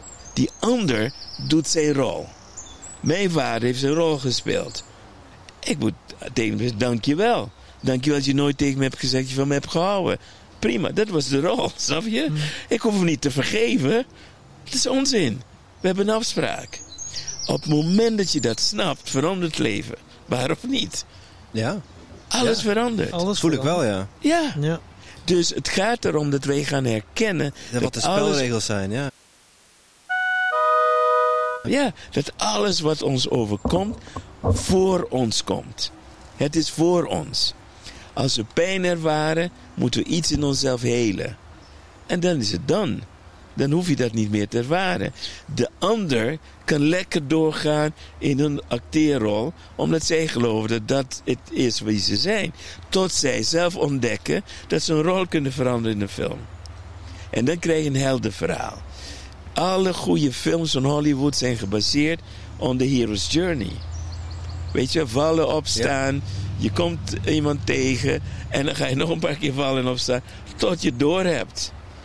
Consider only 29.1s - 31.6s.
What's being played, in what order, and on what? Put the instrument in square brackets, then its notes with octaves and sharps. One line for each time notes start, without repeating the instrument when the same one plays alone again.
[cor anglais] F#5
[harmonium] B4 [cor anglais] D#5